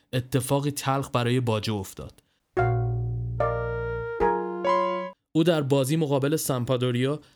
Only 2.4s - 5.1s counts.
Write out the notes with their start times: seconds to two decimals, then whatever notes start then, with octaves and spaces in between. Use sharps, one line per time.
2.57 A#1 F#4 F5
3.40 A#4 D5 D#5 F5
4.20 F#3 F4 G#4 A#4 G#5
4.65 C#5 B5 C6